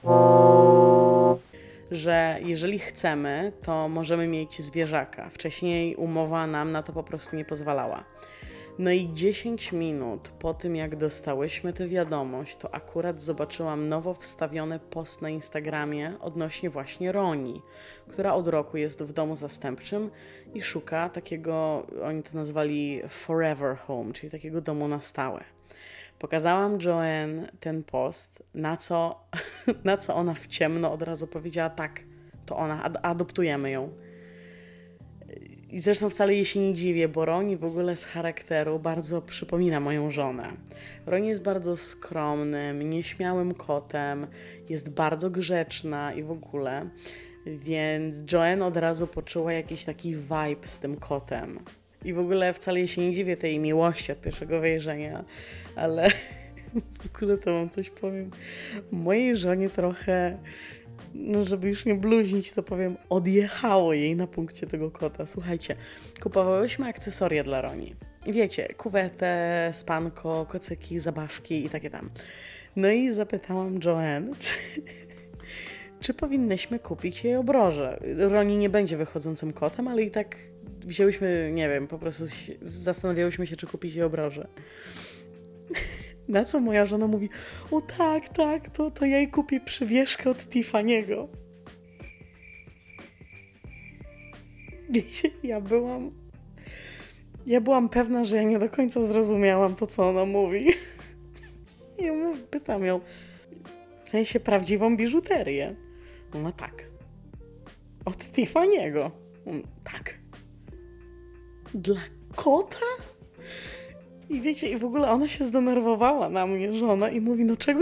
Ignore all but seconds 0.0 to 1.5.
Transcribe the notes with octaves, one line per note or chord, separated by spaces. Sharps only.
B2 F3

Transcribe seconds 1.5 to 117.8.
że jeżeli chcemy, to możemy mieć zwierzaka. Wcześniej umowa nam na to po prostu nie pozwalała. No i 10 minut po tym, jak dostałyśmy tę wiadomość, to akurat zobaczyłam nowo wstawiony post na Instagramie odnośnie właśnie Roni, która od roku jest w domu zastępczym i szuka takiego, oni to nazwali forever home, czyli takiego domu na stałe. Pokazałam Joanne ten post, na co, na co ona w ciemno od razu powiedziała tak, to ona, ad adoptujemy ją. I zresztą wcale jej się nie dziwię, bo Roni w ogóle z charakteru bardzo przypomina moją żonę. Roni jest bardzo skromnym, nieśmiałym kotem, jest bardzo grzeczna i w ogóle. Więc Joanne od razu poczuła jakiś taki vibe z tym kotem. I w ogóle wcale się nie dziwię tej miłości od pierwszego wejrzenia, ale w ogóle to wam coś powiem. Mojej żonie trochę no żeby już nie bluźnić, to powiem, odjechało jej na punkcie tego kota. Słuchajcie, kupowałyśmy akcesoria dla Roni. Wiecie, kuwetę, spanko, kocyki, zabawki i takie tam. No i zapytałam Joanne, czy, czy powinnyśmy kupić jej obroże. Roni nie będzie wychodzącym kotem, ale i tak wzięłyśmy, nie wiem, po prostu zastanawiałyśmy się, czy kupić jej obroże. Na co moja żona mówi, o tak, tak, to, to ja jej kupię przywieszkę od Tiffany'ego. Ja byłam... Ja byłam pewna, że ja nie do końca zrozumiałam to, co ona mówi. Ja pytam ją, w sensie prawdziwą biżuterię. No tak. Od Tiffany'ego. Tak. Dla kota? I wiecie, i w ogóle ona się zdenerwowała na mnie, żona, i mówi, no czego